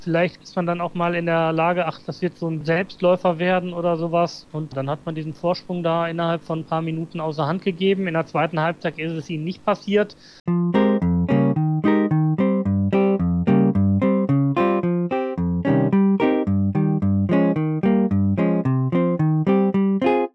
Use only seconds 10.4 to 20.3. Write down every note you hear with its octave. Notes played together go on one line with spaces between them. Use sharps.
F3
G#3 C4 G4 A#4
F2
C#3 G3 A#3 C#4
D#3
G#3 D#4 G4 A#4
D#3
G3 C4
G2
G3 C4 G4
F2
C#3 G3 A#3
G2
G3 C4
C#3
G3 C4 F4
F3
C4 G4
F2
C3 D#3 G3 C#4
G3
C4 D#4 G4 A#4
G2
D#3 G3
G2
F3 G#3 C#4
D#3
G3 A#3
G2
F3 G#3 C#4
C3
F3 C4
D#3
G3 C4 G4
G3
C4 F4 G#4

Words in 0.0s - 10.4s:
Vielleicht ist man dann auch mal in der Lage, ach, das wird so ein Selbstläufer werden oder sowas. Und dann hat man diesen Vorsprung da innerhalb von ein paar Minuten außer Hand gegeben. In der zweiten Halbzeit ist es ihnen nicht passiert.